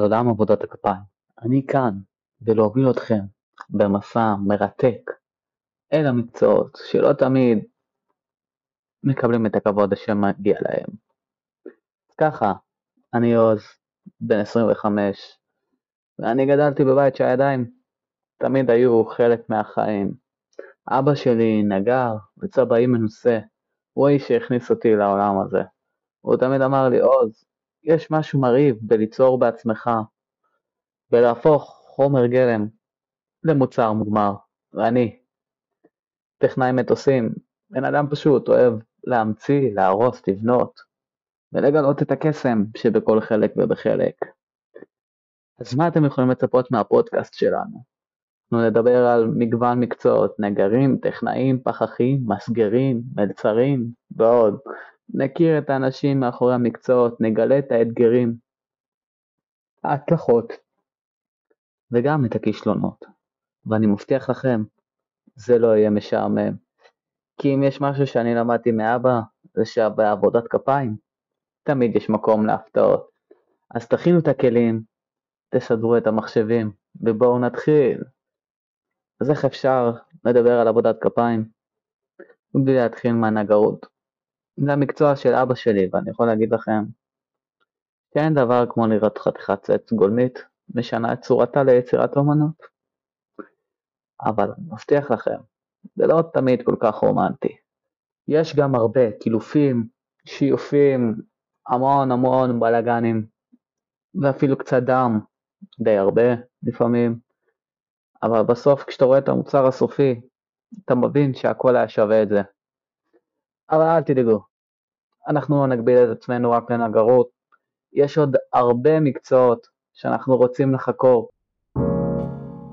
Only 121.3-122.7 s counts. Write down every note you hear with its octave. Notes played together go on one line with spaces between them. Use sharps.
C#2 C#3 F3 A#3 C#4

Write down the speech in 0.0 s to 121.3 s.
עולם עבודת הכפיים. אני כאן ולהוביל אתכם במסע מרתק אל המקצועות שלא תמיד מקבלים את הכבוד שמגיע להם. ככה, אני עוז, בן 25, ואני גדלתי בבית שהידיים תמיד היו חלק מהחיים. אבא שלי נגר וצבעי מנוסה, הוא האיש שהכניס אותי לעולם הזה. הוא תמיד אמר לי, עוז, יש משהו מרהיב בליצור בעצמך, ולהפוך חומר גלם למוצר מוגמר, ואני, טכנאי מטוסים, בן אדם פשוט, אוהב להמציא, להרוס, לבנות, ולגלות את הקסם שבכל חלק ובחלק. אז מה אתם יכולים לצפות מהפודקאסט שלנו? אנחנו נדבר על מגוון מקצועות, נגרים, טכנאים, פחחים, מסגרים, מלצרים ועוד. נכיר את האנשים מאחורי המקצועות, נגלה את האתגרים, ההצלחות וגם את הכישלונות. ואני מבטיח לכם, זה לא יהיה משעמם. כי אם יש משהו שאני למדתי מאבא, זה שבעבודת כפיים תמיד יש מקום להפתעות. אז תכינו את הכלים, תסדרו את המחשבים, ובואו נתחיל. אז איך אפשר לדבר על עבודת כפיים בלי להתחיל מהנגרות? זה המקצוע של אבא שלי, ואני יכול להגיד לכם שאין דבר כמו לראות חתיכת עץ גולמית משנה את צורתה ליצירת אומנות. אבל אני מבטיח לכם, זה לא תמיד כל כך רומנטי. יש גם הרבה קילופים, שיופים, המון המון בלאגנים, ואפילו קצת דם, די הרבה לפעמים, אבל בסוף כשאתה רואה את המוצר הסופי, אתה מבין שהכל היה שווה את זה. אבל אל תדאגו, אנחנו לא נגביל את עצמנו רק לנגרות, יש עוד הרבה מקצועות שאנחנו רוצים לחקור,